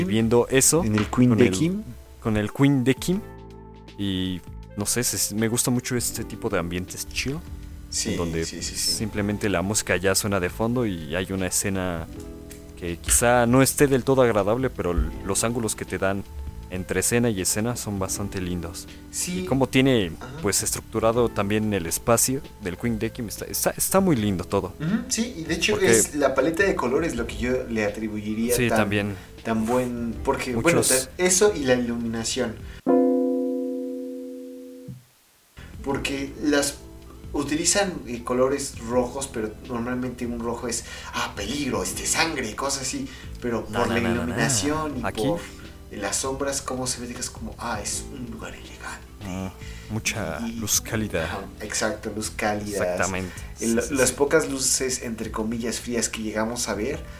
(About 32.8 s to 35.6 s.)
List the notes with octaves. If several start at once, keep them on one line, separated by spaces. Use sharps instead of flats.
C4 D4 F4 B4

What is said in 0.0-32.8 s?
viviendo eso En el Queen con de el- Kim. con el Queen de Kim y no sé, se- me gusta mucho este tipo de ambientes chill Sí, donde sí, sí, sí. simplemente la música ya suena de fondo y hay una escena que quizá no esté del todo agradable, pero los ángulos que te dan entre escena y escena son bastante lindos. Sí, Y como tiene Ajá. pues estructurado también el espacio del Queen de Kim, está, está, está muy lindo todo. Sí, y de hecho Porque- es la paleta de colores lo que yo le atribuiría Sí, tan, también. tan buen porque Muchos- bueno eso y la iluminación